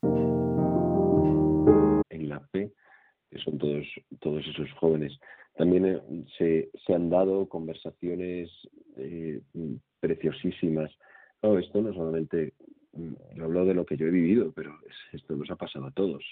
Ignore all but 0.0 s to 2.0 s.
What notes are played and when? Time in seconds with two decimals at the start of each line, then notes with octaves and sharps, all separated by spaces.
0.03 F2 C3 D#3 A#3 A#4
0.57 F2 C3 D#3 D#4
0.76 F4
0.93 G3 G4
1.12 D#2 D#3
1.66 D#2 D#3 G#3 G#4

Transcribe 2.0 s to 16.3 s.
en la fe, que son todos, todos esos jóvenes. También eh, se, se han dado conversaciones eh, preciosísimas no, esto no solamente mm, yo hablo de lo que yo he vivido, pero esto nos ha pasado a todos.